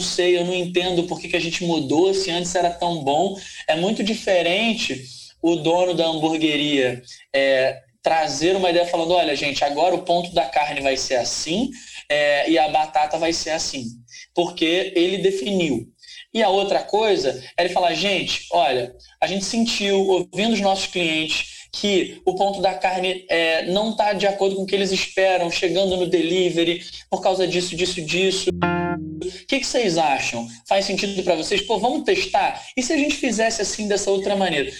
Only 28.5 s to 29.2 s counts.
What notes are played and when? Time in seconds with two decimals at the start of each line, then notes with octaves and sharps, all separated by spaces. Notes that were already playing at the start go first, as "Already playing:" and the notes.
Already playing: F2
28.63 D#3 F3 F4
28.88 D#3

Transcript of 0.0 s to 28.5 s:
sei, eu não entendo por que, que a gente mudou, se antes era tão bom. É muito diferente o dono da hamburgueria é, trazer uma ideia falando, olha, gente, agora o ponto da carne vai ser assim é, e a batata vai ser assim, porque ele definiu. E a outra coisa é ele falar, gente, olha, a gente sentiu, ouvindo os nossos clientes, que o ponto da carne é, não está de acordo com o que eles esperam, chegando no delivery, por causa disso, disso, disso.